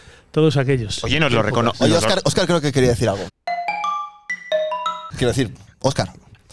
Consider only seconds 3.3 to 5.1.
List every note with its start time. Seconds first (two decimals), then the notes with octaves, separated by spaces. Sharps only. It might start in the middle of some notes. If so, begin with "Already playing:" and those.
3.47 F5
3.68 G#5
3.84 D6
4.30 B6
4.52 D#5
4.71 B5
4.86 E6